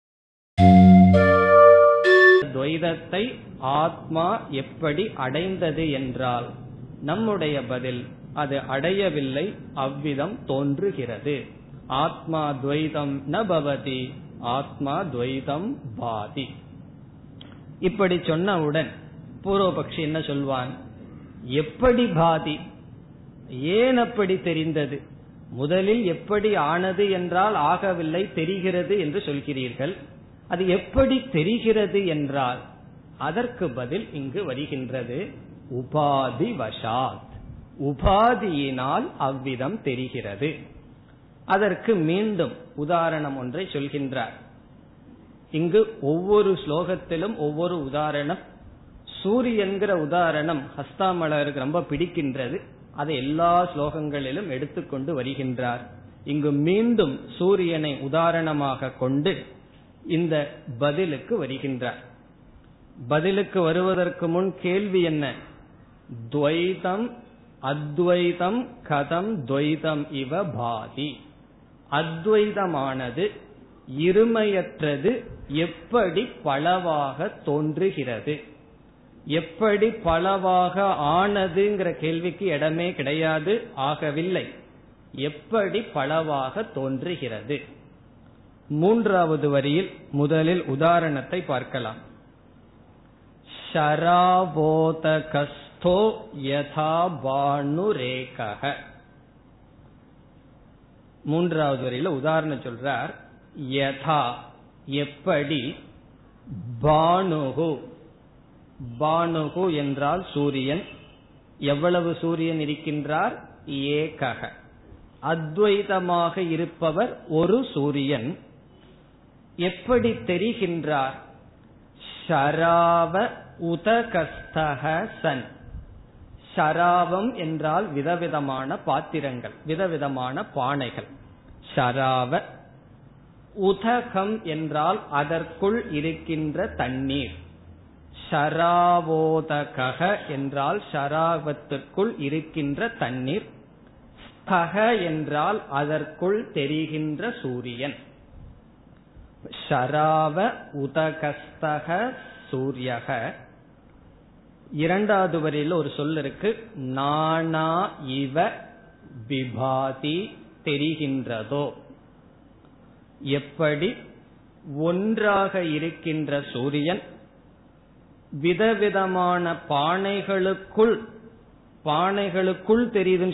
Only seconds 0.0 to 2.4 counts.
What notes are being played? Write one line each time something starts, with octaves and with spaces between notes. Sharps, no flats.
F#2 F5
A#4 D5
F#4 A6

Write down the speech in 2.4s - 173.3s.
துவைதத்தை ஆத்மா எப்படி அடைந்தது என்றால் நம்முடைய பதில் அது அடையவில்லை அவ்விதம் தோன்றுகிறது. ஆத்மா துவைதம் நபவதி ஆத்மா துவைதம் பாதி. இப்படி சொன்னவுடன் பூர்வபக்ஷி என்ன சொல்வான்? எப்படி பாதி? ஏன் அப்படி தெரிந்தது? முதலில் எப்படி ஆனது என்றால் ஆகவில்லை தெரிகிறது என்று சொல்கிறீர்கள். அது எப்படி தெரிகிறது என்றால் அதற்கு பதில் இங்கு வருகின்றது. உபாதி வசாத் உபாதியினால் அவ்விதம் தெரிகிறது. அதற்கு மீண்டும் உதாரணம் ஒன்றை சொல்கின்றார். இங்கு ஒவ்வொரு ஸ்லோகத்திலும் ஒவ்வொரு உதாரணம் சூரியன்கிற உதாரணம் ஹஸ்தாமலருக்கு ரொம்ப பிடிக்கின்றது. அதை எல்லா ஸ்லோகங்களிலும் எடுத்துக்கொண்டு வருகின்றார். இங்கு மீண்டும் சூரியனை உதாரணமாக கொண்டு இந்த பதிலுக்கு வருகின்றார். பதிலுக்கு வருவதற்கு முன் கேள்வி என்ன? துவைதம் அத்வைதம் கதம் துவைதம் இவ பாதி. அத்வைதமானது இருமையற்றது எப்படி பலவாக தோன்றுகிறது? எப்படி பலவாக ஆனதுங்கிற கேள்விக்கு இடமே கிடையாது ஆகவில்லை. எப்படி பலவாக தோன்றுகிறது? மூன்றாவது வரியில் முதலில் உதாரணத்தை பார்க்கலாம். ஷராவோதகஸ்தோ யதா பானுரேகக மூன்றாவது வரையில உதாரணம் சொல்றார் யதா எப்படி? பானுகு. பானுகு என்றால் சூரியன். எவ்வளவு சூரியன் இருக்கின்றார்? ஏகக. அத்வைதமாக இருப்பவர் ஒரு சூரியன். எப்படி தெரிகின்றார்? ஷராவ உதகஸ்தக சன். ஷராவம் என்றால் விதவிதமான பாத்திரங்கள் விதவிதமான பானைகள். ஷராவ உதகம் என்றால் அதற்குள் இருக்கின்ற தண்ணீர். ஷராவோதக என்றால் ஷராவத்திற்குள் இருக்கின்ற தண்ணீர். ஸ்தக என்றால் அதற்குள் தெரிகின்ற சூரியன். ஷராவ உதகஸ்தக சூரியக இரண்டாவது வரையில் ஒரு சொல் இருக்கு. நானா இவ விபாதி தெரிகின்றதோ? எப்படி? ஒன்றாக இருக்கின்ற சூரியன் விதவிதமான பானைகளுக்குள் பானைகளுக்குள் தெரியுதுன்னு